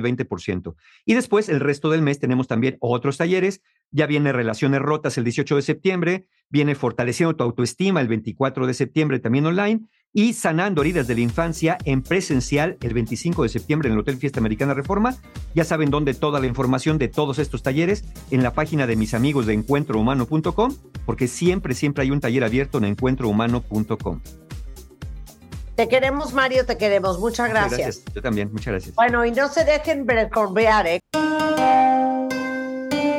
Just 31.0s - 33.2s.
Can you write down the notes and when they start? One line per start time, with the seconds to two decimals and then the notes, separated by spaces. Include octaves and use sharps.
31.14 D#4
31.39 D#4
31.57 C4
32.30 C5
32.91 D4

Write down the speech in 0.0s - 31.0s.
20%. Y después, el resto del mes, tenemos también otros talleres. Ya viene Relaciones Rotas el 18 de septiembre, viene Fortaleciendo tu Autoestima el 24 de septiembre también online y Sanando Heridas de la Infancia en presencial el 25 de septiembre en el Hotel Fiesta Americana Reforma. Ya saben dónde toda la información de todos estos talleres en la página de mis amigos de encuentrohumano.com, porque siempre, siempre hay un taller abierto en encuentrohumano.com. Te queremos, Mario, te queremos. Muchas Muchas gracias. Yo también, muchas gracias. Bueno, y no se dejen brecorbear, ¿eh?